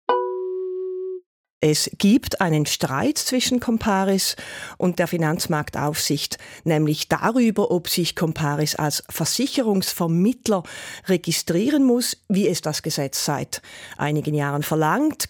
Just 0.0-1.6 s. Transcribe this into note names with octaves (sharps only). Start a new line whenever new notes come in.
F#4 B4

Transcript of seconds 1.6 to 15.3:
Es gibt einen Streit zwischen Comparis und der Finanzmarktaufsicht, nämlich darüber, ob sich Comparis als Versicherungsvermittler registrieren muss, wie es das Gesetz seit einigen Jahren verlangt.